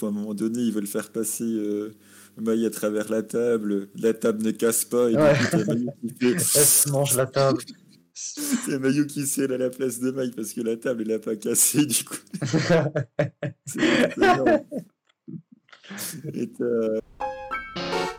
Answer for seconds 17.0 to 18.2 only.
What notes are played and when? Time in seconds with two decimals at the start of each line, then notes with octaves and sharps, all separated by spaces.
17.20 C5 G#5
17.51 E6 G6 C#7
17.77 F3 C#4
17.92 F#4 A4 A#4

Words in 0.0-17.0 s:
à un moment donné, ils veulent faire passer euh, Maï à travers la table. La table ne casse pas. Et ouais. Elle se mange la table. C'est Mayu qui scelle à la place de Mike parce que la table, elle n'a pas cassé, du coup. Et t'as